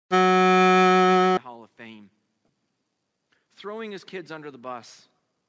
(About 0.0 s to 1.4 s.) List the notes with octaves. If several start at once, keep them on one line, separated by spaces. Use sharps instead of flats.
F#3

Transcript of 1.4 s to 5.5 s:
Hall of Fame, throwing his kids under the bus